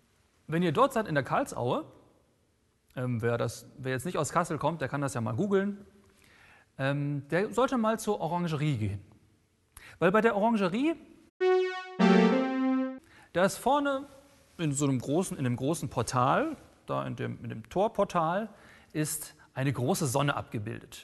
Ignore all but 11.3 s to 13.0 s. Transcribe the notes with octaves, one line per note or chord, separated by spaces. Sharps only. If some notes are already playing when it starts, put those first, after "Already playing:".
F#4
F#3 A3 A#3 G4 A4
C4